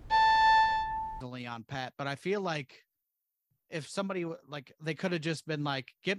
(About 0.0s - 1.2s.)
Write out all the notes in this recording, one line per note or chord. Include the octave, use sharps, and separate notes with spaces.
A5